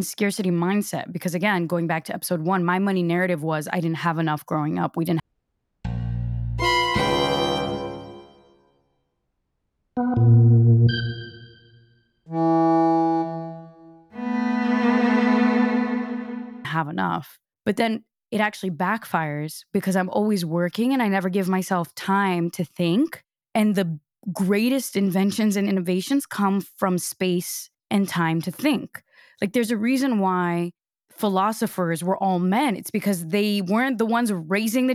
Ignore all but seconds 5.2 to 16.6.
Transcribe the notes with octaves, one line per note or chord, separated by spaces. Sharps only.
A#1
F4 B4 B5 C6
C#2 G#2 D#3 G3 B4 G5
B3
A#2
G6
E3
A3 B3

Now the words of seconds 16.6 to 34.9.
have enough. But then it actually backfires because I'm always working and I never give myself time to think. And the greatest inventions and innovations come from space and time to think. Like there's a reason why philosophers were all men. It's because they weren't the ones raising the